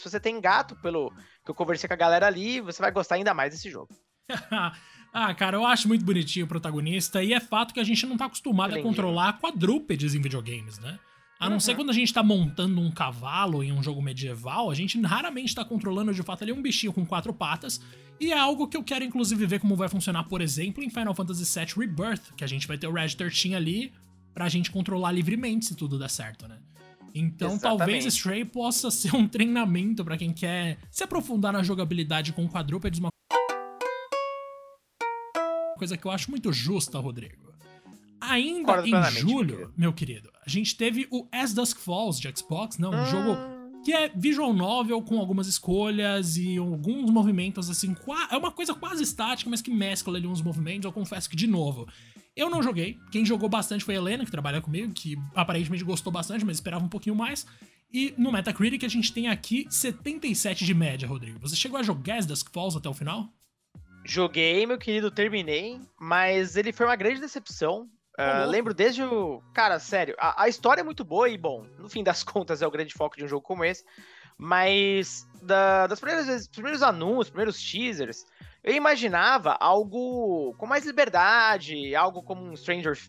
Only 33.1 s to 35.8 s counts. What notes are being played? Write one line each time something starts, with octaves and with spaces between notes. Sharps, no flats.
B4 G5 A#5 B5
B3 G4
B4 C5
C#5
A#4
E4 E5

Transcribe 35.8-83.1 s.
coisa que eu acho muito justa, Rodrigo. Ainda Concordo em meu julho, querido. meu querido, a gente teve o As Dusk Falls de Xbox, não, um Hum. jogo que é visual novel com algumas escolhas e alguns movimentos assim, é uma coisa quase estática, mas que mescla ali uns movimentos. Eu confesso que de novo, eu não joguei. Quem jogou bastante foi a Helena, que trabalha comigo, que aparentemente gostou bastante, mas esperava um pouquinho mais. E no Metacritic a gente tem aqui 77 de média, Rodrigo. Você chegou a jogar As Dusk Falls até o final? Joguei, meu querido, terminei, mas ele foi uma grande decepção. Louco. lembro desde o. Cara, sério, a, a história é muito boa e, bom, no fim das contas é o grande foco de um jogo como esse. Mas da- das primeiras vezes, primeiros anúncios, primeiros teasers, eu imaginava algo com mais liberdade, algo como um Stranger.